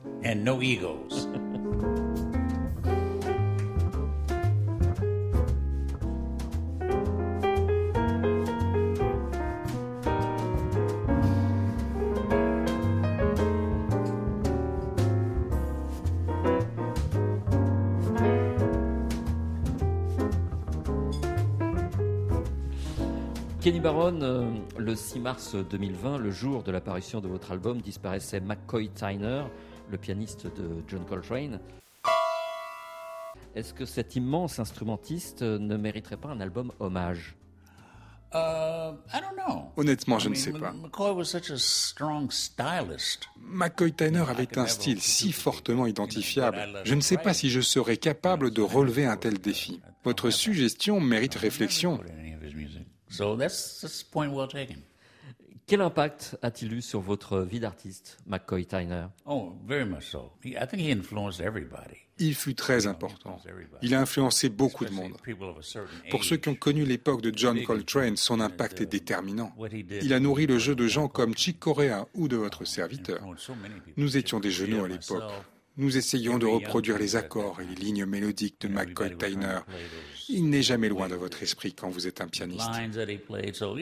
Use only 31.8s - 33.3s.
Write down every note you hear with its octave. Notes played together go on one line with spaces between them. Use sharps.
E5 F5 B5 C#6 D6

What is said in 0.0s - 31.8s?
And no egos. Kenny Barron, euh, le 6 mars 2020, le jour de l'apparition de votre album, disparaissait McCoy Tyner, le pianiste de John Coltrane.